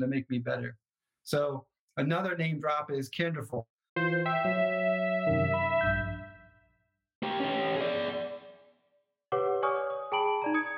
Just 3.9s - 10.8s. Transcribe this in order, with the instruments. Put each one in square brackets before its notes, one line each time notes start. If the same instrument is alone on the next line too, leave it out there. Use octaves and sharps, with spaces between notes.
[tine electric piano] E3 F4 [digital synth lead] C5
[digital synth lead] E5 [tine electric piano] G5
[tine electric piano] F#3
F#2 C3 D#3
B5
A#1 G2 G6
[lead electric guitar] A#3 G4
C#4 G4
G#4 D5
[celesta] G4 B4 C#5 F#5 D6
C#5 D5 G#5 C#6 D#6 F6
D#6
G#4 G5 A5 B5 D7 F#7
D#4 D5 A#5
D#6 G#6 C#7